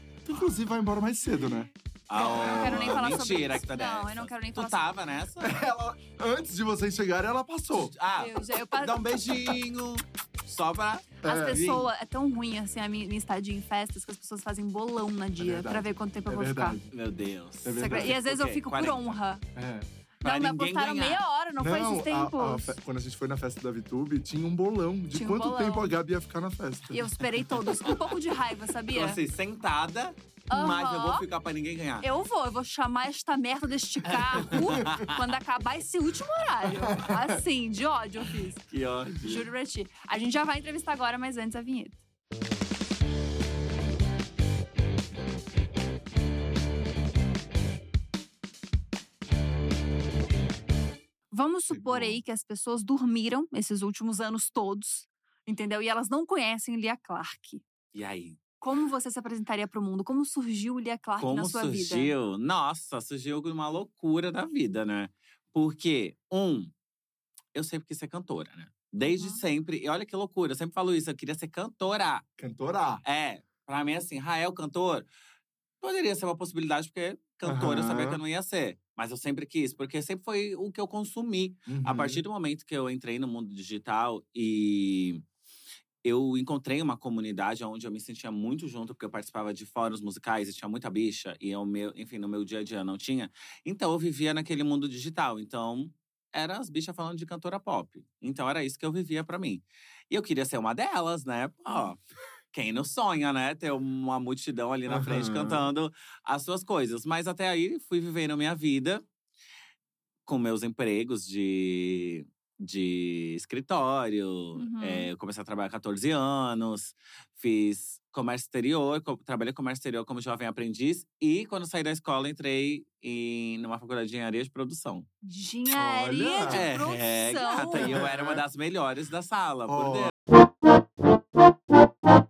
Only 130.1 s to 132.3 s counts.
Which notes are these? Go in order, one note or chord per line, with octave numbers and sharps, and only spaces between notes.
F2 D#3 A#3 F4
A2 F3 A#3 D#4
G2 D3 F3 A3
D#3 A#3 F4
A#2 G3 D4
A2 F3 C4 D#4